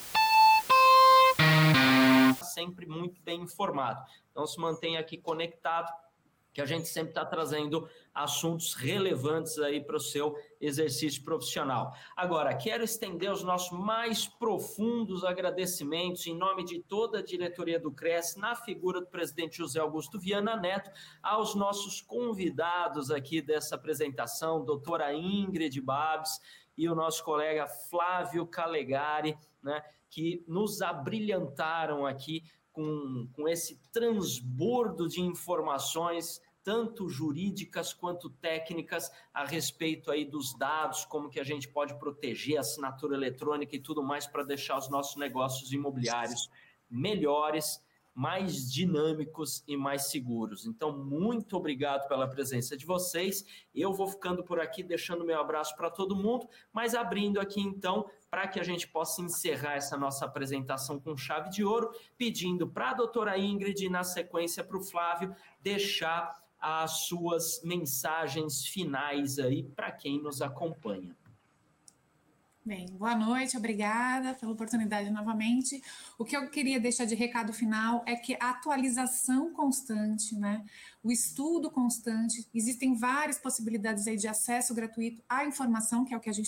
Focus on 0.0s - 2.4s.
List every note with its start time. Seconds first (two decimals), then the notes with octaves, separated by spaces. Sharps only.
0.16 A5
0.71 C5
1.40 D#3
1.74 C3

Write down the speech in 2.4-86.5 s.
sempre muito bem informado. Então, se mantenha aqui conectado que a gente sempre está trazendo assuntos relevantes aí para o seu exercício profissional. Agora, quero estender os nossos mais profundos agradecimentos em nome de toda a diretoria do CRES, na figura do presidente José Augusto Viana Neto, aos nossos convidados aqui dessa apresentação, doutora Ingrid Babs e o nosso colega Flávio Calegari, né, que nos abrilhantaram aqui com, com esse transbordo de informações tanto jurídicas quanto técnicas a respeito aí dos dados, como que a gente pode proteger a assinatura eletrônica e tudo mais para deixar os nossos negócios imobiliários melhores mais dinâmicos e mais seguros. Então, muito obrigado pela presença de vocês. Eu vou ficando por aqui, deixando meu abraço para todo mundo, mas abrindo aqui então para que a gente possa encerrar essa nossa apresentação com chave de ouro, pedindo para a doutora Ingrid e na sequência para o Flávio deixar as suas mensagens finais aí para quem nos acompanha. Bem, boa noite, obrigada pela oportunidade novamente. O que eu queria deixar de recado final é que a atualização constante, né, o estudo constante, existem várias possibilidades aí de acesso gratuito à informação, que é o que a gente